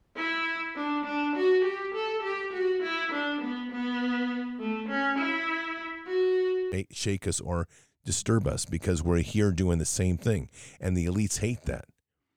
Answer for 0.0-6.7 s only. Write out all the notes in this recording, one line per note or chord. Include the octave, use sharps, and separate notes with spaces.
E4
D4
D4
F#4
G4
A4
G4
F#4
E4
D4
B3
B3
A3
C#4
E4
F#4